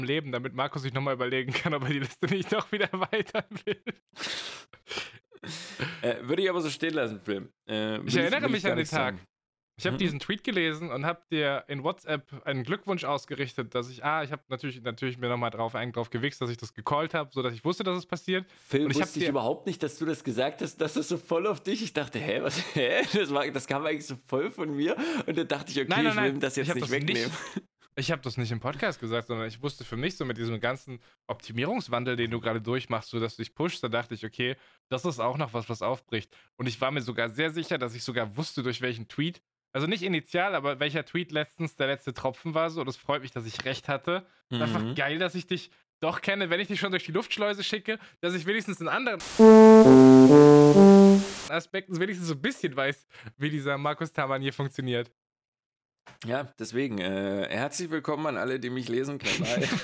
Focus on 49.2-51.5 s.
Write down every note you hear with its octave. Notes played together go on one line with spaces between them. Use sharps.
A3
C3
D3
G3